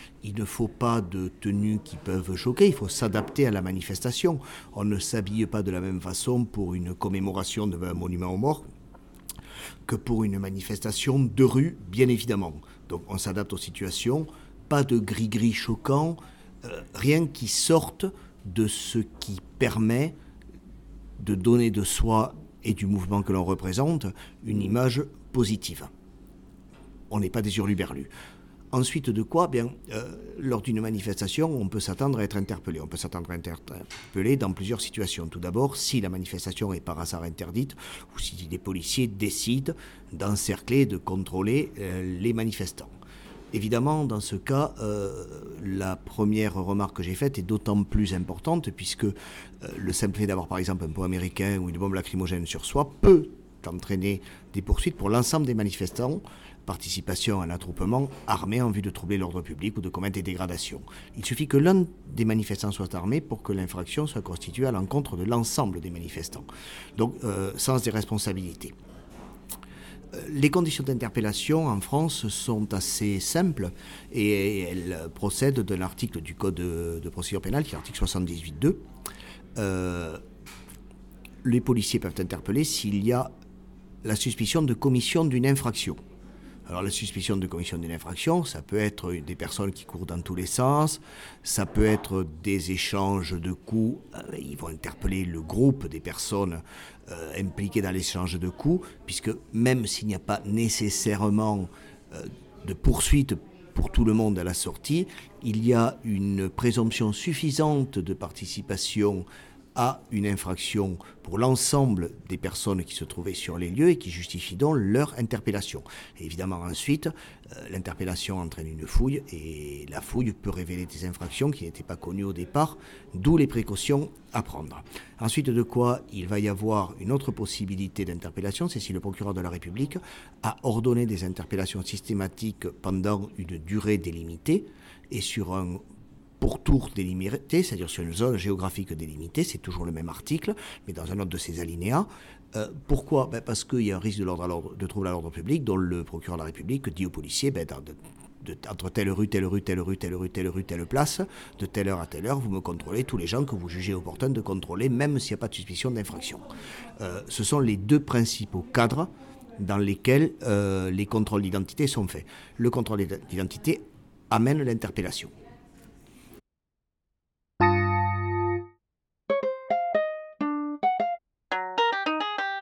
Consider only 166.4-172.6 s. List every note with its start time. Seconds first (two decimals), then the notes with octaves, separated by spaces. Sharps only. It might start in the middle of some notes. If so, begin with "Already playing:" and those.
167.60 G2 F4 A5 D#6 A#6 C#7
169.30 C#5
169.43 C5
169.70 F5
169.95 D#5
170.41 D4
170.83 F#5
171.00 F5
171.52 F#3
171.78 A#4
171.92 G4
172.06 D#4
172.20 G#4
172.38 G4